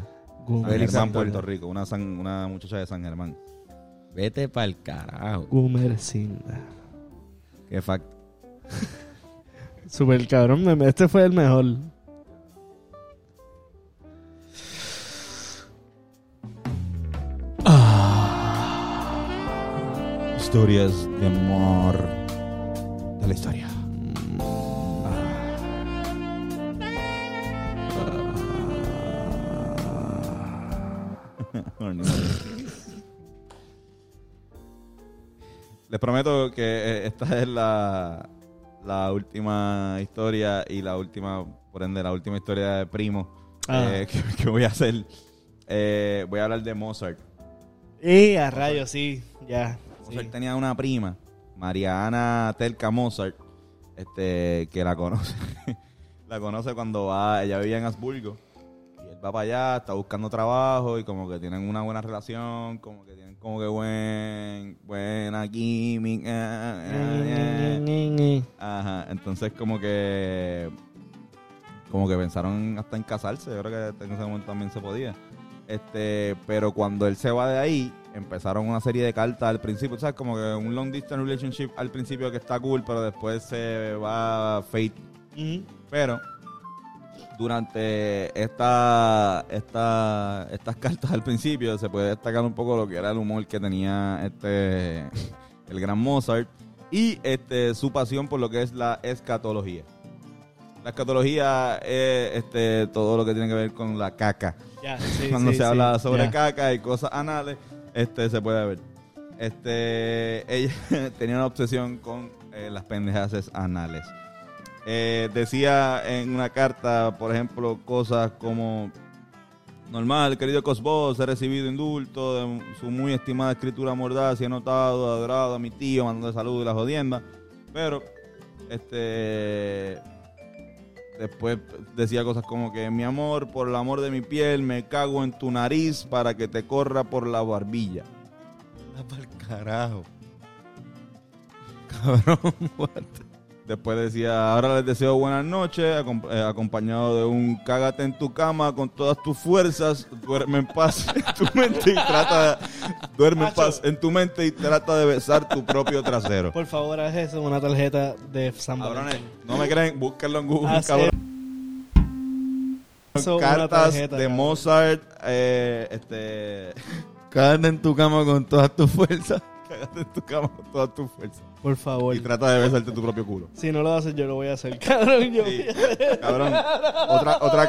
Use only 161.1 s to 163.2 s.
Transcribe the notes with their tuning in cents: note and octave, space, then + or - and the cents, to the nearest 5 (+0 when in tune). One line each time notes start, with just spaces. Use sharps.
C4 +0
C4 +5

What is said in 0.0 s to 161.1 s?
San Gumercinda. Germán. Puerto Rico. Una, san- una muchacha de San Germán. Vete pa'l carajo. Gumercinda. Qué fact. Super cabrón. me- Este fue el mejor. Historias de amor de la historia. Les prometo que eh, esta es la, la última historia y la última, por ende, la última historia de Primo Ah. eh, que, que voy a hacer. Eh, voy a hablar de Mozart. Y a rayos, sí. Ya. Mozart sí. tenía una prima, Mariana Telka Mozart, este, que la conoce. la conoce cuando va, ella vivía en Habsburgo. Va para allá, está buscando trabajo y como que tienen una buena relación, como que tienen como que buen, buena química. eh, eh. Ajá, entonces como que como que pensaron hasta en casarse, yo creo que en ese momento también se podía. Este, pero cuando él se va de ahí, empezaron una serie de cartas al principio, ¿sabes? Como que un long distance relationship al principio que está cool, pero después se va fate. Pero durante esta, esta, estas cartas al principio se puede destacar un poco lo que era el humor que tenía este el gran Mozart y este su pasión por lo que es la escatología. La escatología es este, todo lo que tiene que ver con la caca. Sí, Cuando sí, se sí. habla sobre caca y cosas anales, este se puede ver. Este, ella tenía una obsesión con eh, las pendejaces anales. Eh, decía en una carta, por ejemplo, cosas como normal, querido Cosbos, he recibido indulto de su muy estimada escritura mordaz y he notado, adorado a mi tío, mandando salud y la jodienda. Pero, este, después decía cosas como que mi amor, por el amor de mi piel, me cago en tu nariz para que te corra por la barbilla. Anda pa'l carajo. Cabrón, what? Después decía, ahora les deseo buenas noches, acom- eh, acompañado de un cágate en tu cama con todas tus fuerzas, duerme en paz en tu mente y trata de, duerme en paz en tu mente y trata de besar tu propio trasero. Por favor, haz eso en una tarjeta de San Cabrones, Valentín. no me creen, búsquenlo en Google, Haz cabrón.